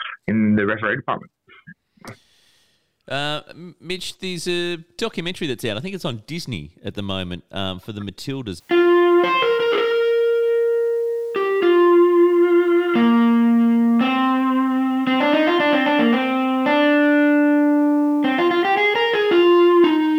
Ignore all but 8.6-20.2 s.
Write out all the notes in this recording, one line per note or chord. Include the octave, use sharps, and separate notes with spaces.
F4
C5
A#4
A#4
G#4
A#4
G4
F4
A#3
C4
C4
D4
D#4
F4
D4
C4
D4
A#3
C4
D4
C4
F4
F4
G4
G#4
A#4
G#4
F4
D#4